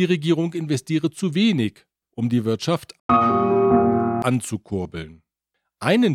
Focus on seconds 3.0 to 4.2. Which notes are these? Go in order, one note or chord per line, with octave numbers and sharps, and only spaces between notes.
A#2 C#6 D#6
G3
G3
A#2